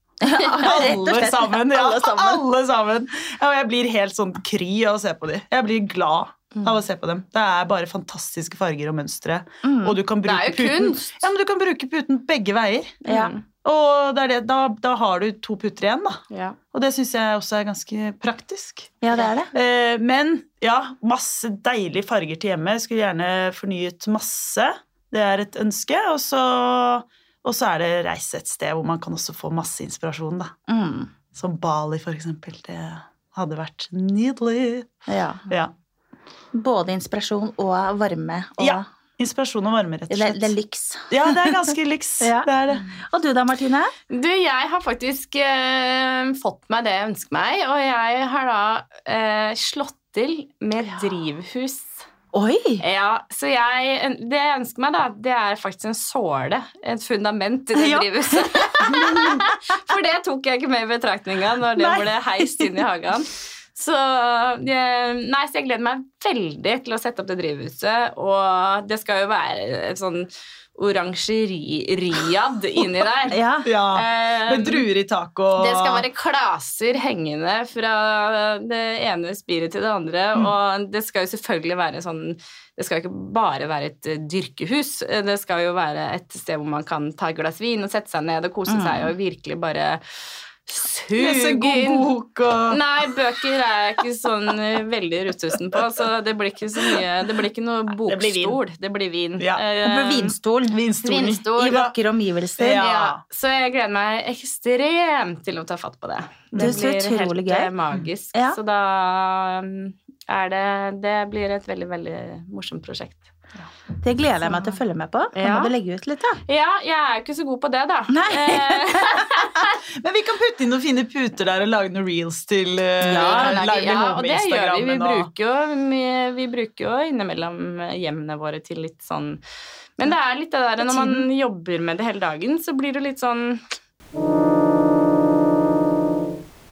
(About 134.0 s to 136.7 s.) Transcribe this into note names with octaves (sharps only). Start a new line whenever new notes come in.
D3 E3 F3 D4 D#4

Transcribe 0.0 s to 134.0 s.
Alle sammen! Ja, Alle sammen. alle sammen. Ja, og jeg blir helt sånn kry av å se på de. Jeg blir glad av å se på dem. Det er bare fantastiske farger og mønstre. Mm. Og du kan Det er jo puten kunst. ja, men du kan bruke puten begge veier. Ja. Mm. Og det det, da, da har du to putter igjen, da. Ja. Og det syns jeg også er ganske praktisk. ja, det er det. Eh, men ja, masse deilige farger til hjemmet. Skulle gjerne fornyet masse. Det er et ønske. Og så, og så er det reise et sted hvor man kan også få masse inspirasjon, da. Mm. Som Bali, for eksempel. Det hadde vært nydelig. Ja. Ja. Både inspirasjon og varme. Og Ja, Inspirasjon og varme, rett og slett. det er lyks. Ja, det er ganske lyks. Ja. Det er det. Og du da, Martine? Du, jeg har faktisk eh, fått meg det jeg ønsker meg, og jeg har da eh, slått til med drivhus. Oi! Ja, så jeg, Det jeg ønsker meg, da, det er faktisk en såle. Et fundament i det Ja. drivhuset. For det tok jeg ikke med i betraktninga når det Nei. ble heist inn i hagen. Så, eh, nei, så jeg gleder meg veldig til å sette opp det drivhuset. Og det skal jo være et sånn oransjeri-riad inni der. Ja. Ja. Eh, Med druer i taket og det skal være klaser hengende fra det ene spiret til det andre, Mm. og det skal jo selvfølgelig være sånn Det skal ikke bare være et eh, dyrkehus, eh, det skal jo være et sted hvor man kan ta et glass vin og sette seg ned og kose seg og virkelig bare suge inn bok og Nei, bøker er jeg ikke sånn eh, veldig rutusen på, så det blir ikke så mye Det blir ikke noe Det blir vin. bokstol. Det blir vin. Ja. Med vinstol. vinstolen. Vinstol. I vakre omgivelser. Ja. ja, så jeg gleder meg ekstremt til å ta fatt på det. Det det blir helt gøy. eh, magisk. Ja. Så da det Det blir et veldig, veldig morsomt prosjekt. Det gleder jeg meg til å følge med på. Nå Ja. må du legge ut litt, da. Ja, jeg er jo ikke så god på det, da. Nei. Eh, Men vi kan putte inn noen fine puter der og lage noen reels til uh, ja, lage lage, ja, og det gjør vi. Vi bruker jo, vi, vi bruker jo innimellom hjemmene våre til litt sånn Men det er litt det der når man jobber med det hele dagen, så blir det litt sånn